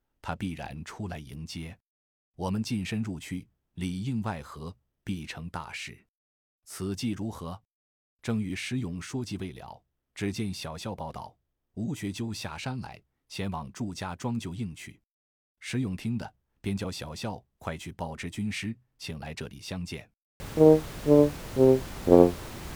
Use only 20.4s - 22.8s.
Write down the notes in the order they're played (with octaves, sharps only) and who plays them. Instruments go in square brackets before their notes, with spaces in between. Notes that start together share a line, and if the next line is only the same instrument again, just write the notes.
[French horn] D#3
D3
C3
F2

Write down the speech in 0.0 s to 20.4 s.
他必然出来迎接。我们近身入去，里应外合，必成大事。此计如何？正与石勇说计未了，只见小校报道：吴学究下山来，前往祝家庄就应去。石勇听得，便叫小校快去报知军师，请来这里相见。